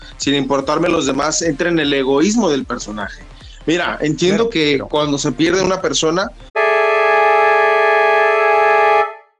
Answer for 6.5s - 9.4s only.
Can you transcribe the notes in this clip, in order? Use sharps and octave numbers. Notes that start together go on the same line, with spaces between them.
G#4 A4 D5 E5 G#5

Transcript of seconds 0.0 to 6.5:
sin importarme los demás, entra en el egoísmo del personaje. Mira, entiendo que pero- cuando se pierde una persona,